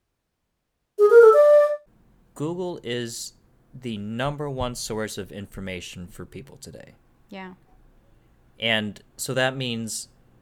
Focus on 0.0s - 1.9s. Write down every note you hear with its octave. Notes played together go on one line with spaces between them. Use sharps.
G#4
A#4
A4
D5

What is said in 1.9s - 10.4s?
Google is the number one source of information for people today. Yeah. And so that means